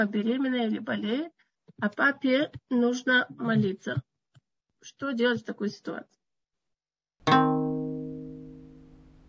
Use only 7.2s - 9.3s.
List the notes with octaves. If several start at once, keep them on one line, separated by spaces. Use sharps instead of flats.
D#3 C4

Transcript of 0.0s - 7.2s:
беременна или болеет, а папе нужно молиться. Что делать в такой ситуации?